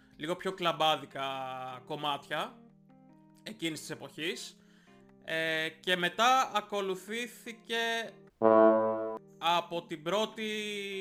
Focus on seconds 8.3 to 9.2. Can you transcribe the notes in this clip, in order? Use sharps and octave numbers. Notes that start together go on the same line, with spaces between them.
A2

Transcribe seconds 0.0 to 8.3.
λίγο πιο κλαμπάδικα κομμάτια εκείνης της εποχής. Ε, και μετά ακολουθήθηκε